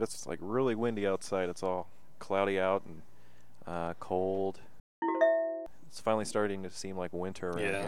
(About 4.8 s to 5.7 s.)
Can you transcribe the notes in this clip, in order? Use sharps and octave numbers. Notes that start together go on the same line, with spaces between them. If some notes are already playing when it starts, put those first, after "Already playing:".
E4
F#4
C5
E5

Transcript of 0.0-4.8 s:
But it's like really windy outside. It's all cloudy out and uh, cold.